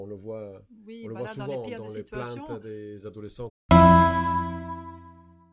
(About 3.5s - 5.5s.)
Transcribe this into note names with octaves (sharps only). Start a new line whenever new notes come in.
F2 E4